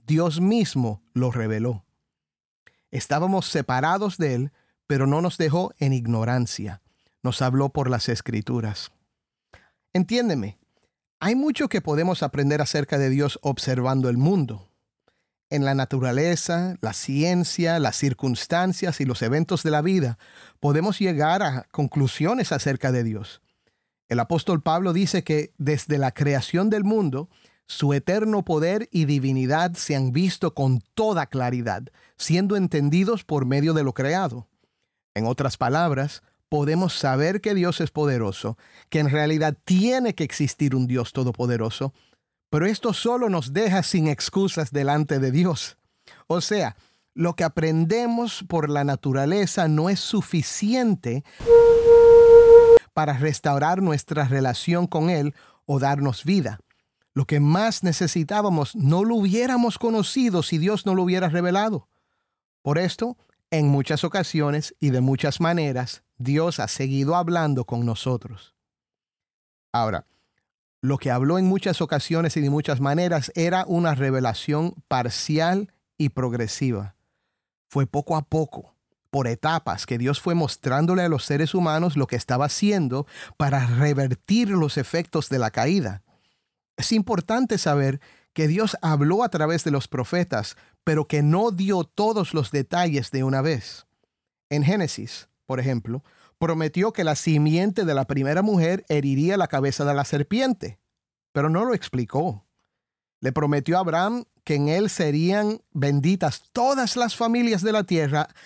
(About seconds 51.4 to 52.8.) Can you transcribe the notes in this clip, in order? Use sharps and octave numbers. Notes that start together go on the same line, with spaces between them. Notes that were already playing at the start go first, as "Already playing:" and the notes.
A#4
A#4